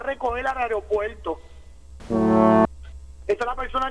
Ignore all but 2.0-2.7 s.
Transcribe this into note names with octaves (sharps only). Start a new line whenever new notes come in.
A2 F#3 A3